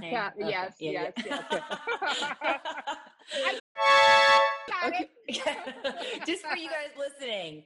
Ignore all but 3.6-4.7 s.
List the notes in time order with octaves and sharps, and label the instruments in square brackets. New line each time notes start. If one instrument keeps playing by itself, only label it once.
[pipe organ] C#5 E5 A5 C#6